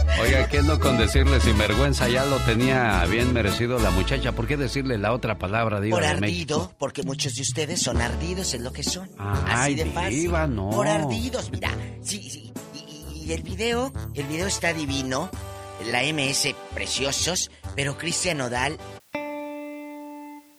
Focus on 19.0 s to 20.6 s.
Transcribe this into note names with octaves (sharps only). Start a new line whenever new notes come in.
D4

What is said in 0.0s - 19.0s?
Oiga, ¿qué no con decirle sinvergüenza? Ya lo tenía bien merecido la muchacha. ¿Por qué decirle la otra palabra, Diva Por de ardido, México? porque muchos de ustedes son ardidos, es lo que son. Ay, Así de fácil. Diva, no. Por ardidos, mira. Sí, sí. Y, y- y el video, el video está divino. La MS, preciosos. Pero Cristian Nodal,